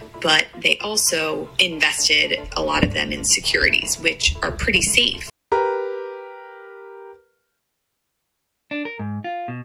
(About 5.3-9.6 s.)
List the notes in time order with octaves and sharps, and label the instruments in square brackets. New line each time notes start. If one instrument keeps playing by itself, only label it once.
[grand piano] G4 A#4 B4 A#5
[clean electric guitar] D4
A#4
G#2
F4
B2